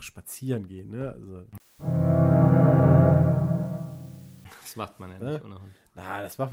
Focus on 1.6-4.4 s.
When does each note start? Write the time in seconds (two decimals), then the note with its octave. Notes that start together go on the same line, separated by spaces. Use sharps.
1.80 F#2 C3 D#3 E3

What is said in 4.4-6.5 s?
Das macht man ja Ne? nicht ohne Hund. na, das macht